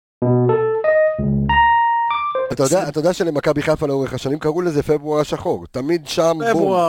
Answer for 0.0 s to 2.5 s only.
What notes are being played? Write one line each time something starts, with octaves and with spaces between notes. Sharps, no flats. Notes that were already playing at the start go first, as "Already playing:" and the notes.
B2
A4
D#5
C#2
A#5
D6
C5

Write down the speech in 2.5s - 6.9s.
אתה, אתה, אתה יודע שלמכבי חיפה לאורך השנים קראו לזה פברואר השחור, תמיד שם פברואר,